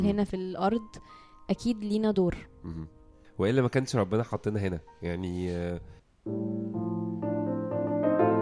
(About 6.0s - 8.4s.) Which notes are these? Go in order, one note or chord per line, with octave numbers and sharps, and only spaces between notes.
A2 G3
A2 F3
A2 F3 D4
C4
A2 F3 D4
D4
C4 D#4
A2 F3 F4 A4